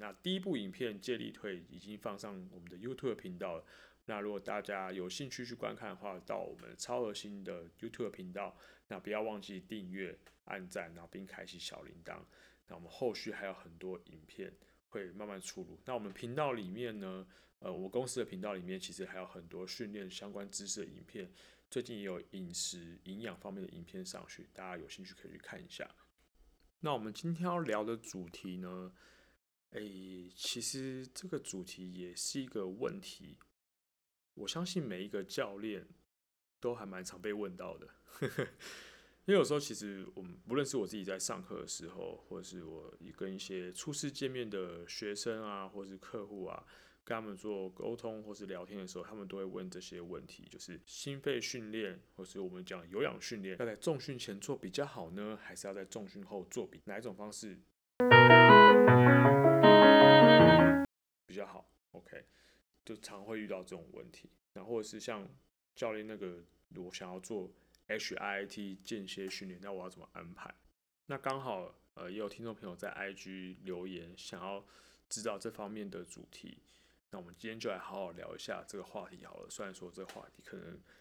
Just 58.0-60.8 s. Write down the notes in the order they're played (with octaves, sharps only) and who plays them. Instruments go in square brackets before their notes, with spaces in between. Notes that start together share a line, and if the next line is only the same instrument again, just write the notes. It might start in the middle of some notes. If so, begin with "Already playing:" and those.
Already playing: [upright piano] B3
[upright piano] B2 [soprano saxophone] A#4
[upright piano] E4 [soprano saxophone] A#4
[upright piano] G#3 [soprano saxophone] B4
[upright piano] B3
B2
C#4
C#3
E4
[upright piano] G#3 [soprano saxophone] D#4
[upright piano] C#4
C#3
A#3
E2
C#4